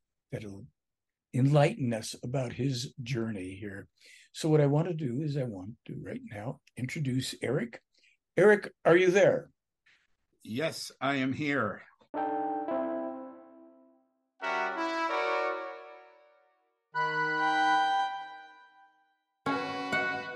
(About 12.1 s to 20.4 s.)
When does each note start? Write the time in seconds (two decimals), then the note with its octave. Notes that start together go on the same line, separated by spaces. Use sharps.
12.14 D4 D#4 A4 G5
12.68 C4 E4
14.41 G3 C#4 F#4 A#4 E5 F#5
14.76 E4
15.09 F#4 A#4 C#5 D5
16.95 D#3 B5 F#6
17.40 G5
19.46 C#4 F#4 B4
19.92 F#5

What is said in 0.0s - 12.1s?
that'll enlighten us about his journey here. So, what I want to do is, I want to right now introduce Erik. Erik, are you there? Yes, I am here.